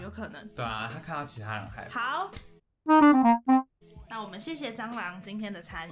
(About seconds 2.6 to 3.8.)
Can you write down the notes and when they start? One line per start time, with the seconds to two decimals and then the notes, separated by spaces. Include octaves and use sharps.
2.89 D#4
3.01 D4
3.13 C4
3.24 A#3
3.48 C4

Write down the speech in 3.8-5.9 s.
那我们谢谢蟑螂今天的参与。